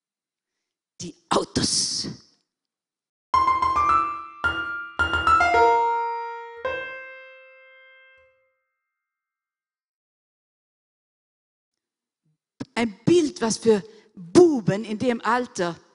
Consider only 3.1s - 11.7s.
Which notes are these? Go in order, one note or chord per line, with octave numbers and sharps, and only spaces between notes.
C6
C6
C6
D6
E6
F6
F6
F6
E6
F5
A#4
C5